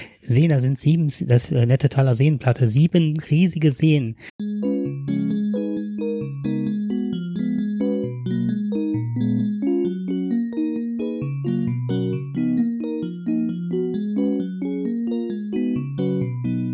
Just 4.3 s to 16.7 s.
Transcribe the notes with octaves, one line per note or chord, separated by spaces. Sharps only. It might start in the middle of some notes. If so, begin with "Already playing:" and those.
G#3
C#4 F4 B4
C#3
F3 G#3 C#4
G#3
D#4 G#4 B4
G#3
D#4 A#4
C#3
G#3 B3 D#4 A#4
G#3
B3 F#4
F3
G#3 B3
G#3
C#4 F#4 B4
B2
F#3 A#3
G#3
D#4 A#4
A#2
G#3 B3
G#3
C#4 F4
F#3
C#4 F#4
A#3
D#4 A#4
A#3
D#4 G#4 B4
C#3
F#3 A#3 F4
B2
F#3 C#4 F#4 A#4
C#3
F3 B3 D#4
A#3
D#4 A#4
F3
A#3 D#4
F3
B3 F#4
G#3
C#4 F#4 B4
F#3
C#4 G#4
A#3
F4 A#4
G#3
B3 D#4 F#4
C#3
F#3 C#4 F#4 B4
B2
F#3 B3 D#4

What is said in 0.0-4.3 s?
Seen, da sind sieben, das äh, Nettetaler Seenplatte, sieben riesige Seen.